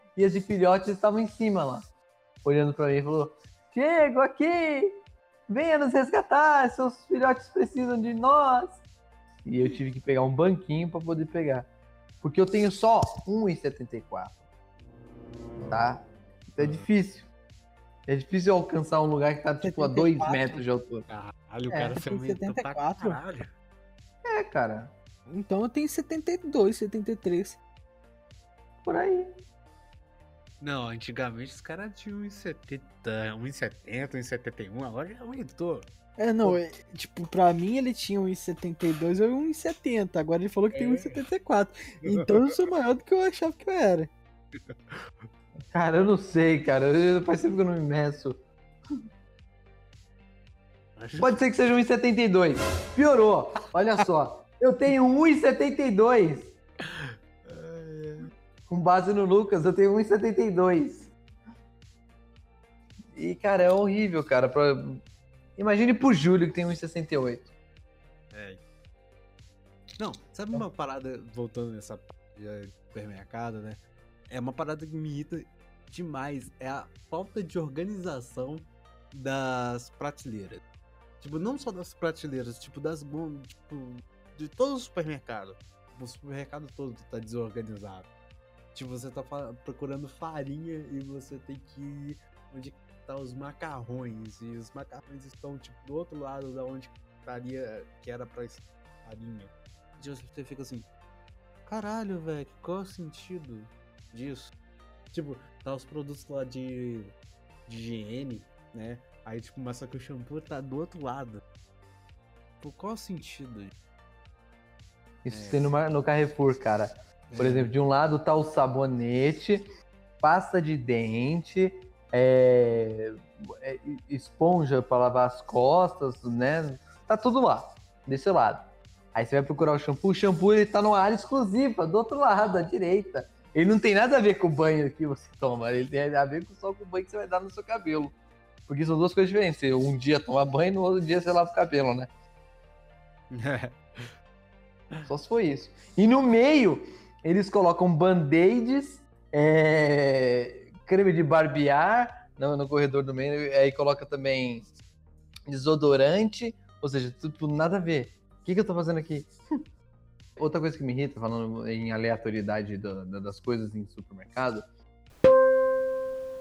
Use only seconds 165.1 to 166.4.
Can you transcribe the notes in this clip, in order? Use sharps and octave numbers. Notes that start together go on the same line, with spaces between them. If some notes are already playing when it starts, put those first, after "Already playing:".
C5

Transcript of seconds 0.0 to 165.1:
e as de filhotes estavam em cima lá. Olhando para mim e falou: Diego, aqui! Venha nos resgatar, seus filhotes precisam de nós. E eu tive que pegar um banquinho para poder pegar. Porque eu tenho só 1,74. Tá? Então é difícil. É difícil eu alcançar um lugar que tá tipo a 2 74? metros de altura. Caralho, o É, cara tem fermenta pra 74? caralho. É, cara. Então eu tenho 72, 73. Por aí. Não, antigamente os caras tinham 1,70, 1,70, 1,71, agora já aumentou. É, não, é, tipo, pra mim ele tinha 1,72 ou 1,70. Agora ele falou que tem É. 1,74. Então eu sou maior do que eu achava que eu era. Cara, eu não sei, cara. Eu, faz tempo que eu não me meço. Acho Pode ser que seja 1,72. Piorou. Olha só. Eu tenho 1,72. Com base no Lucas, eu tenho 1,72. E, cara, é horrível, cara. Pra... Imagine pro Júlio que tem 1,68. É. Não, sabe uma parada, voltando nessa supermercado, né? É uma parada que me irrita demais. É a falta de organização das prateleiras. Tipo, não só das prateleiras, tipo, das tipo, de todo o supermercado. O supermercado todo tá desorganizado. Tipo, você tá procurando farinha e você tem que ir onde tá os macarrões. E os macarrões estão, tipo, do outro lado da onde estaria, que era pra farinha. E você fica assim, caralho, velho, qual é o sentido disso? Tipo, tá os produtos lá de, de higiene, né? Aí, tipo, mas só que o shampoo tá do outro lado. Pô, qual é o sentido? Isso É. tem no, no Carrefour, cara. Por exemplo, de um lado tá o sabonete, pasta de dente, é, é, esponja para lavar as costas, né? Tá tudo lá, desse lado. Aí você vai procurar o shampoo, o shampoo ele tá numa área exclusiva, do outro lado, à direita. Ele não tem nada a ver com o banho que você toma, ele tem a ver com só com o banho que você vai dar no seu cabelo. Porque são duas coisas diferentes. Você um dia toma banho, no outro dia você lava o cabelo, né? Só se foi isso. E no meio, eles colocam band-aids, é, creme de barbear no, no corredor do meio, aí coloca também desodorante, ou seja, tudo nada a ver. O que, que eu tô fazendo aqui? Outra coisa que me irrita, falando em aleatoriedade do- do- das coisas em supermercado,